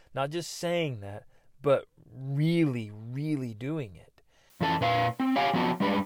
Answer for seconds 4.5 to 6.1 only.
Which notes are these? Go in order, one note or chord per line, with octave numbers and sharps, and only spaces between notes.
F2 E3 A4 A5
A#2 B4 F5
C4
G4 C#5 F5 F#5 G#5
F3 F#3 B3 F#4 A5
G3 G#3 D4 B4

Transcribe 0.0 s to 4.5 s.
not just saying that, but really really doing it.